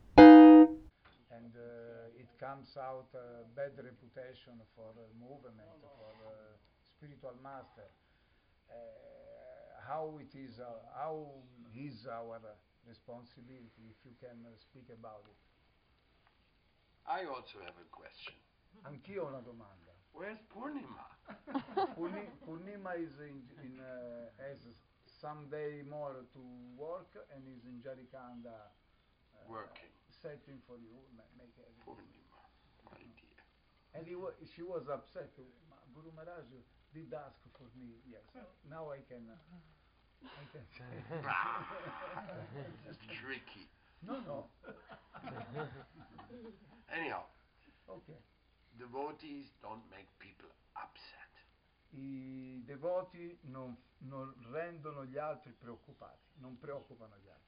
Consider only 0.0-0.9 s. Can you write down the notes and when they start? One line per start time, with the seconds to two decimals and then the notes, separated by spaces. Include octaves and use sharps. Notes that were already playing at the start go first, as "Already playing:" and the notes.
0.18 D#4 B4 F5 G#5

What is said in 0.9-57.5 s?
and uh, it comes out uh, bad reputation for uh, movement, for spiritual master, uh, how it is, uh, how is our responsibility, if you can uh, speak about it. I also have a question. Anch'io ho una domanda. Where's Purnima? Purni- Purnima is in, in uh, has some day more to work and is in Jarikanda uh, Working. setting for you, ma- make everything. Purnima, my dear. And he wa- she was upset. Guru Maharaj did ask for me. Yes. Now I can. Uh, I can say. It's tricky. no, no. Anyhow, Ok. devotees don't make people upset. I devoti non, non rendono gli altri preoccupati, non preoccupano gli altri.